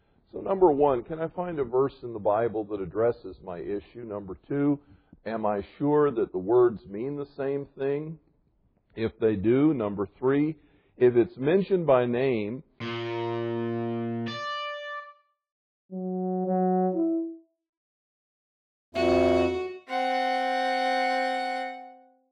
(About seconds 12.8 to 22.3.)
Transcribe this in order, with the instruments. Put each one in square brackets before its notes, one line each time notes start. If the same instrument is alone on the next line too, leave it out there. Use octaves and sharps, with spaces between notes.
[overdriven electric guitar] A#2
D5
[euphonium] F#3
F#3
E4
[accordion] F2 [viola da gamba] F#4 [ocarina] E5
[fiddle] C4 F#5